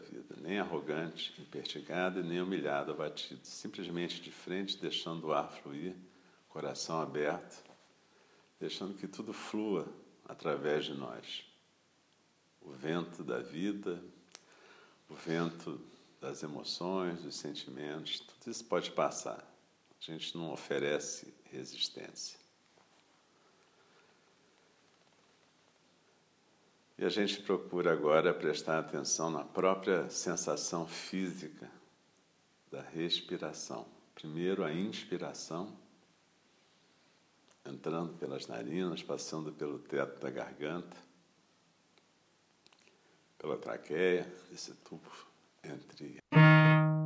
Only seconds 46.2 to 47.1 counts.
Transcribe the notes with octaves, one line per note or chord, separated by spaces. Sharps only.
D#3